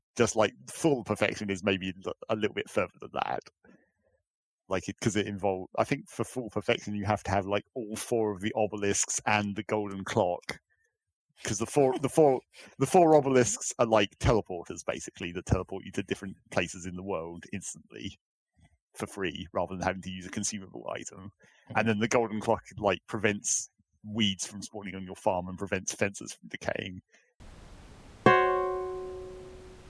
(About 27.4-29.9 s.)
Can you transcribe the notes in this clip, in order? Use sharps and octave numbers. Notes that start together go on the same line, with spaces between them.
F#4 C5 C#5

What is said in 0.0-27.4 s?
Just like full perfection is maybe a little bit further than that. Like it because it involves. I think for full perfection you have to have like all four of the obelisks and the golden clock. Because the four, the four, the four obelisks are like teleporters, basically that teleport you to different places in the world instantly for free, rather than having to use a consumable item. And then the golden clock like prevents weeds from spawning on your farm and prevents fences from decaying,